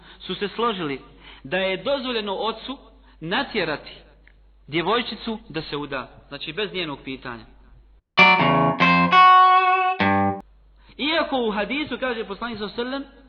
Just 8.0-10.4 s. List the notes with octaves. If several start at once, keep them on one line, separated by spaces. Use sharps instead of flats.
F#3 D5
E2 C#3
F2 C5
F#4
G2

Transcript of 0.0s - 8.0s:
su se složili da je dozvoljeno ocu natjerati djevojčicu da se uda. Znači bez njenog pitanja.